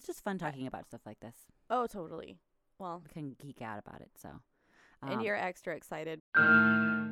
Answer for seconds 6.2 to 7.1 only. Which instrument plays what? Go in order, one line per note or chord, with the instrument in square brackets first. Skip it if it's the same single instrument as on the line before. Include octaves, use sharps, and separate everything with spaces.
[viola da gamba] A2 D#3 A3 [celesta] F6 G6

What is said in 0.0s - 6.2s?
it's just fun talking about stuff like this. Oh, totally. Well, We can geek out about it. So, and um, you're extra excited